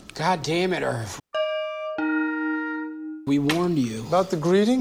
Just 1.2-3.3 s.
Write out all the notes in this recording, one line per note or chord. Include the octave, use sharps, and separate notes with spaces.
D#5 D6
D#4 A#4